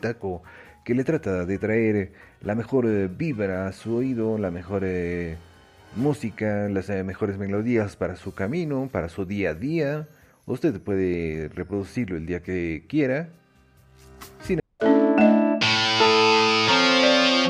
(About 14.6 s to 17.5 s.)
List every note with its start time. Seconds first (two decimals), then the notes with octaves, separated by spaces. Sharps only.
14.81 A3 C#4 D4 E4 A4
15.18 A3 D#5 E7
15.62 A2
16.00 A4 D#6
16.68 F3 C4 C#5 A#5
17.03 D5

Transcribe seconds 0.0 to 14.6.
taco, que le trata de traer la mejor eh, vibra a su oído, la mejor eh, música, las eh, mejores melodías para su camino, para su día a día. Usted puede reproducirlo el día que quiera. Sin